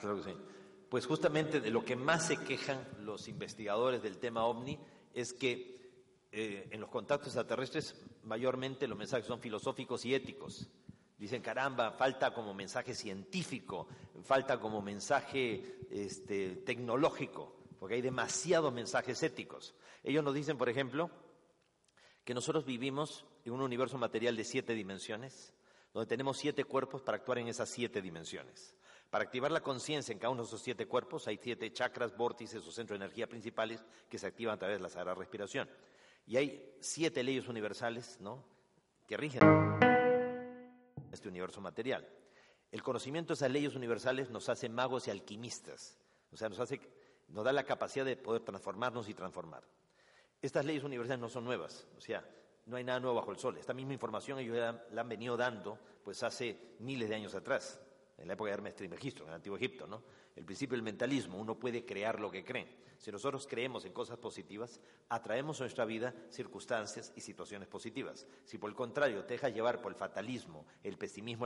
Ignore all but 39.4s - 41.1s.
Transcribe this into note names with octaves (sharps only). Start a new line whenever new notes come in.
G#2 D#3
B3